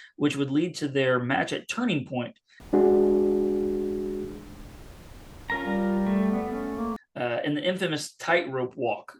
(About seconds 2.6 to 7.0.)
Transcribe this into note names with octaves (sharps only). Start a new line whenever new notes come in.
G#3 D4 F#4 G#4
C#4 F4 A#4 A#5
G3
A3
B3
C#4
A#3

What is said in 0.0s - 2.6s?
which would lead to their match at Turning Point